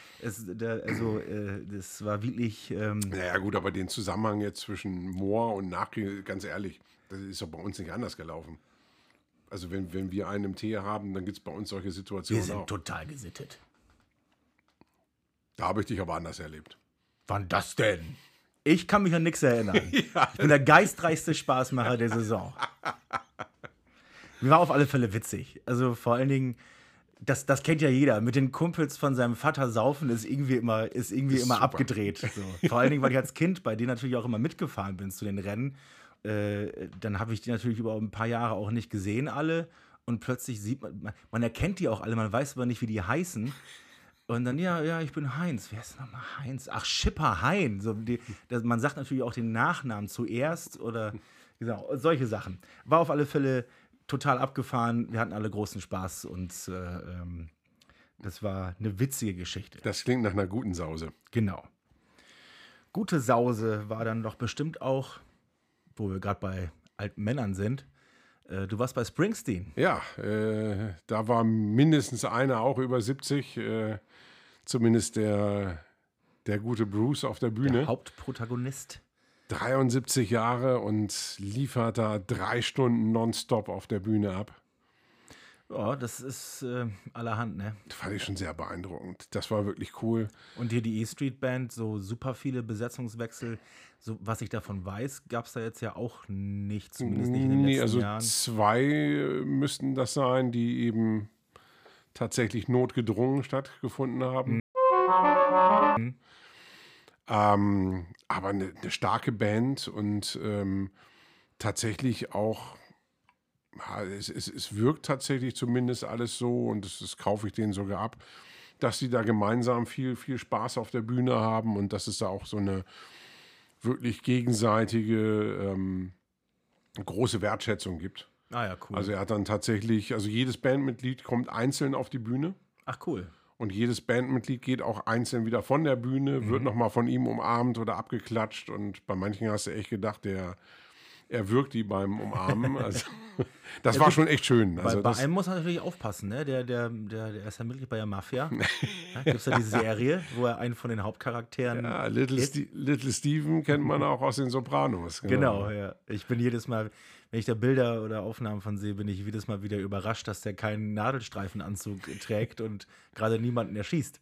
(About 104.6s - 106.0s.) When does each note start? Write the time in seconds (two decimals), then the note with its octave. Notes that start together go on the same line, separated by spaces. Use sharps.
104.77 C5
104.92 F#4
105.08 F#3
105.24 D4
105.35 C#5
105.52 F#3
105.69 G#3
105.81 D4